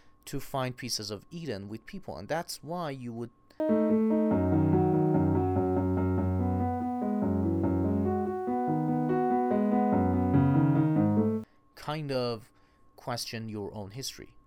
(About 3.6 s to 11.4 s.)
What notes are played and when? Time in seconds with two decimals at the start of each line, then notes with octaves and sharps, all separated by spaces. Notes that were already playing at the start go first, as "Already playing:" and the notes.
Already playing: D#4
3.69 A3
3.90 A3
4.10 D#4
4.31 F#2
4.52 D#3
4.73 F#3
4.93 D#3
5.14 F#2
5.35 F#3
5.56 F#2
5.76 F#2
5.97 F#2
6.18 F#2
6.39 B3
6.60 B3
6.80 B3
7.02 G#3
7.22 F#2
7.43 E3
7.63 F#2
7.84 G#3
8.05 F#4
8.26 F#4
8.47 B3
8.67 D#3
8.88 B3
9.09 F#4
9.30 B3
9.51 G#3
9.71 B3
9.92 F#2
10.13 B3
10.34 C#3
10.54 D#3
10.75 D#3
10.96 G#2
11.17 A3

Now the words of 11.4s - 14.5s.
kind of question your own history.